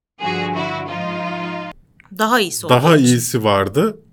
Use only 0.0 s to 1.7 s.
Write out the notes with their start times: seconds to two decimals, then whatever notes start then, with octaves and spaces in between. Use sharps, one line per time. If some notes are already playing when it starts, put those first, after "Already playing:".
0.21 G2 D3 F3 F#4 G#4
0.55 E4 F#4
0.87 G#2 F3 D#4 F4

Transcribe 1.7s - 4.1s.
Daha iyisi Daha için. iyisi vardı.